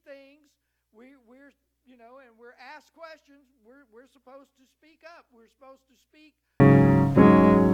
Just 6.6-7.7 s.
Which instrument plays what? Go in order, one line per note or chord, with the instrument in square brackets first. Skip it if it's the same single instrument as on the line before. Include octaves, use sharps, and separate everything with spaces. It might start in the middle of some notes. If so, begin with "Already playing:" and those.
Already playing: [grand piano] G#2 F#3 C#4 G#4 C#5 [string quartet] C#3
[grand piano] G#2 F#3 C#4 G#4 C#5 [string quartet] G#3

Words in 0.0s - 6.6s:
things, we, we're, you know, and we're asked questions, we're, we're supposed to speak up. We're supposed to speak